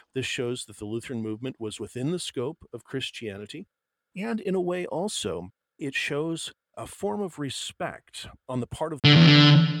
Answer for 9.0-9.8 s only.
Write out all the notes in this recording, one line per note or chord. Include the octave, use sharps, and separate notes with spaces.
D3
E2
D3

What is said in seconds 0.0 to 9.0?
this shows that the Lutheran movement was within the scope of Christianity. And in a way, also, it shows a form of respect on the part of